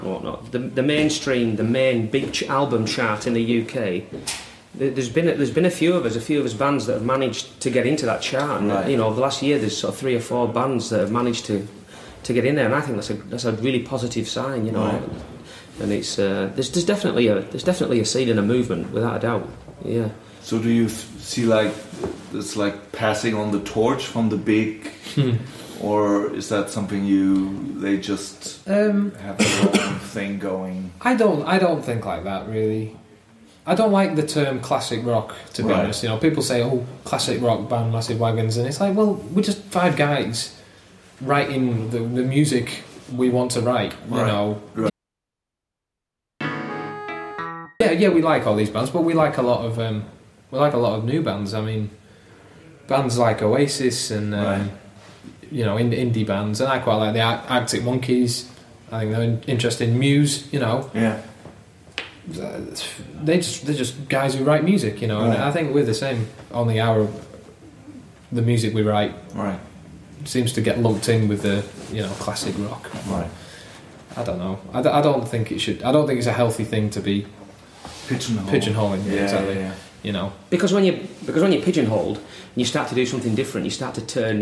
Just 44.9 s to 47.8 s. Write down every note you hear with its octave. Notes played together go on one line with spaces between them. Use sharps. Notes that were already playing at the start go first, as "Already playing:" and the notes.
A2 D3 D#3 B3 C#4 A4
G#4
D#2 E4
E3 A#6